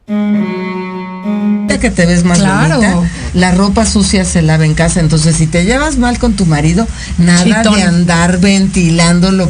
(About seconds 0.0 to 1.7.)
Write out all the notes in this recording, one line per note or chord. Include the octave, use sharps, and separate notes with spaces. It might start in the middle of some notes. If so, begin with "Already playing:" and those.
G#3
F#3
G#3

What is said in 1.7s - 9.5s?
Cal que te ves más claro. bonita, la ropa sucia se lava en casa, entonces si te llevas mal con tu marido, nada Chitón. de andar ventilándolo